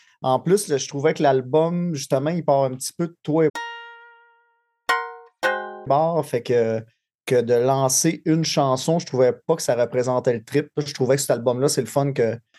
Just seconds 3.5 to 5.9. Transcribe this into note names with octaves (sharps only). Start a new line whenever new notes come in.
A#4
A#4 F#5 C6
G#3 F#4 C5 G5